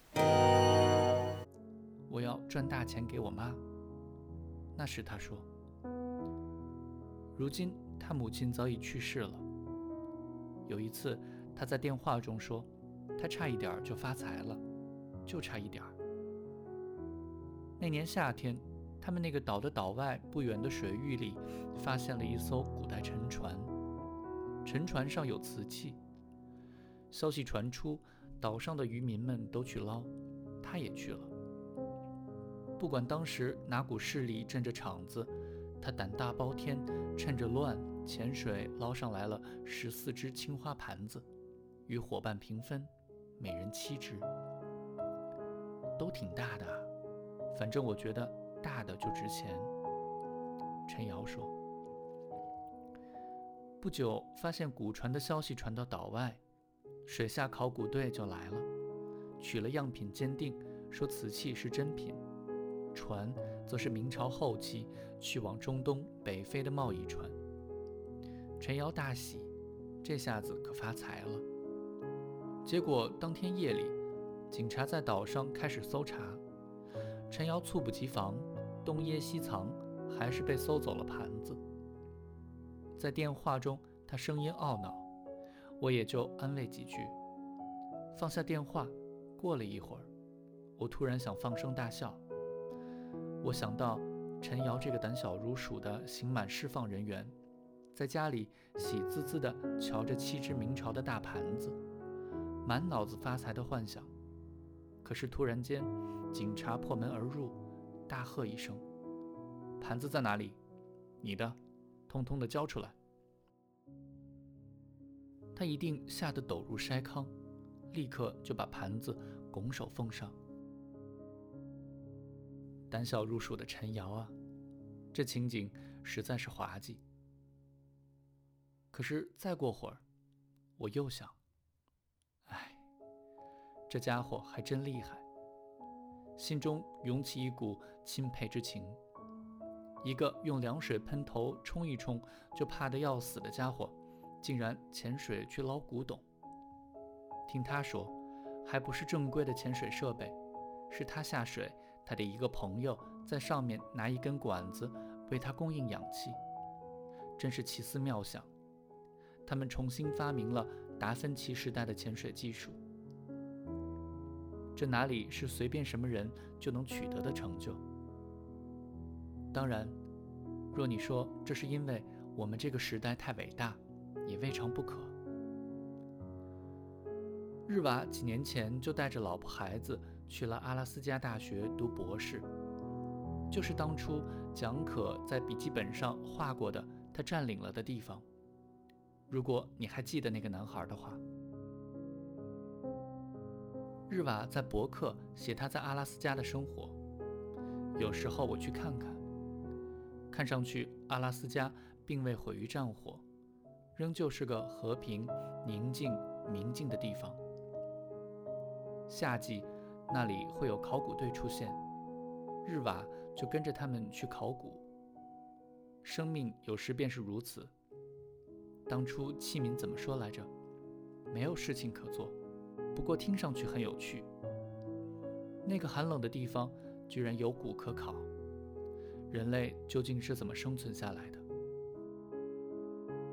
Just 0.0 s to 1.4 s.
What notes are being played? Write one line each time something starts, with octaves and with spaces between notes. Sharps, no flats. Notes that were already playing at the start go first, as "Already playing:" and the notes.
G2 B2 D#3 D#4 A#4 F#6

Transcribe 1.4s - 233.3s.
我要赚大钱给我妈。那时他说，如今他母亲早已去世了。有一次他在电话中说，他差一点就发财了，就差一点儿。那年夏天，他们那个岛的岛外不远的水域里，发现了一艘古代沉船，沉船上有瓷器。消息传出，岛上的渔民们都去捞，他也去了。不管当时哪股势力镇着场子，他胆大包天，趁着乱潜水捞上来了十四只青花盘子，与伙伴平分，每人七只，都挺大的。反正我觉得大的就值钱。陈瑶说：“不久，发现古船的消息传到岛外，水下考古队就来了，取了样品鉴定，说瓷器是真品，船则是明朝后期去往中东北非的贸易船。”陈瑶大喜，这下子可发财了。结果当天夜里，警察在岛上开始搜查。陈瑶猝不及防，东掖西藏，还是被搜走了盘子。在电话中，他声音懊恼，我也就安慰几句。放下电话，过了一会儿，我突然想放声大笑。我想到陈瑶这个胆小如鼠的刑满释放人员，在家里喜滋滋地瞧着七只明朝的大盘子，满脑子发财的幻想。可是突然间，警察破门而入，大喝一声：“盘子在哪里？你的，通通的交出来！”他一定吓得抖如筛糠，立刻就把盘子拱手奉上。胆小如鼠的陈瑶啊，这情景实在是滑稽。可是再过会儿，我又想。哎这家伙还真厉害，心中涌起一股钦佩之情。一个用凉水喷头冲一冲就怕得要死的家伙，竟然潜水去捞古董。听他说，还不是正规的潜水设备，是他下水，他的一个朋友在上面拿一根管子为他供应氧气，真是奇思妙想。他们重新发明了达芬奇时代的潜水技术。这哪里是随便什么人就能取得的成就？当然，若你说这是因为我们这个时代太伟大，也未尝不可。日瓦几年前就带着老婆孩子去了阿拉斯加大学读博士，就是当初蒋可在笔记本上画过的他占领了的地方。如果你还记得那个男孩的话。日瓦在博客写他在阿拉斯加的生活，有时候我去看看，看上去阿拉斯加并未毁于战火，仍旧是个和平、宁静、明净的地方。夏季那里会有考古队出现，日瓦就跟着他们去考古。生命有时便是如此。当初器皿怎么说来着？没有事情可做。不过听上去很有趣。那个寒冷的地方居然有骨可考，人类究竟是怎么生存下来的？